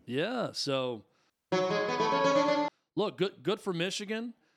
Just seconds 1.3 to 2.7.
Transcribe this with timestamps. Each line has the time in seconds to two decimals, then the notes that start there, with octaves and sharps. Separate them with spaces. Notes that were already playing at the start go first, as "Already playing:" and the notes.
1.52 F#3
1.70 G#3
1.88 B3
2.00 A3
2.12 C#4
2.24 C#4
2.36 D4
2.48 D4